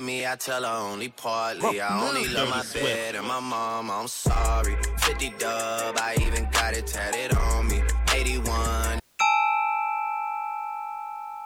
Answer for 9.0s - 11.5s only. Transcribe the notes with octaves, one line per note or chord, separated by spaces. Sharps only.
G#5 A5 E6 D7 E7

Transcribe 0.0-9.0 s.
me? I tell her only partly. I only love my bed and my mom. I'm sorry. 50 dub, I even got it tatted on me. 81,